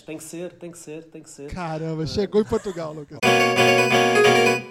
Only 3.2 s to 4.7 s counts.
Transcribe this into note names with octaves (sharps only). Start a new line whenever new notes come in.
B2 A#3 C#4 B4
C#5
B2 A#3 C#4 B4
C#5
B4
B2 A#3 C#4
G#4
B2 A#3 C#4 A#4
A#4
B4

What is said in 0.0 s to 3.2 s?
Tem que ser, tem que ser, tem que ser. Caramba, chegou em Portugal, Lucas.